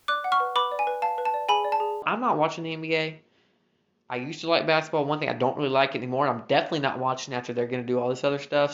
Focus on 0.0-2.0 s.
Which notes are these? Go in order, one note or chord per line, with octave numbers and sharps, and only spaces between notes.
D5 D6 F#6
F#5
C#6 F6
B4
B4 B5 D6
D5
G#5
B4
F5 A5
B4
A5
D5
G#4 G#5 B5
D5
A5
G#4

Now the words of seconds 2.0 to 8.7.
I'm not watching the NBA. I used to like basketball. One thing I don't really like anymore. I'm definitely not watching after they're going to do all this other stuff.